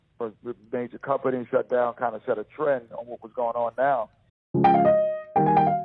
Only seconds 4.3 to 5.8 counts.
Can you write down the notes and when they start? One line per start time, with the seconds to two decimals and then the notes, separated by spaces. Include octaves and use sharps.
4.54 C#3 F3 G#3
4.64 G5
4.74 F5
4.85 D#5
5.36 D#3 G3 A#3 G5
5.46 G#5
5.57 G5
5.67 F5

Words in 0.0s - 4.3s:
first major company shut down, kind of set a trend on what was going on now,